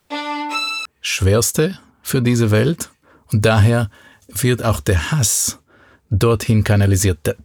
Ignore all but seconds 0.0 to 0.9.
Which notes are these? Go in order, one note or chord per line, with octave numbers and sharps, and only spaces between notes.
D4
E6